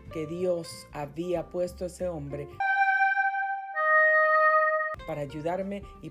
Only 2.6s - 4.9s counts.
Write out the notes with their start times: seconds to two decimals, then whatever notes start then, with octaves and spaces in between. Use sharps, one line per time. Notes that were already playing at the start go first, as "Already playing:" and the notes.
Already playing: G5
3.76 D#5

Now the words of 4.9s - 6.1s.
para ayudarme y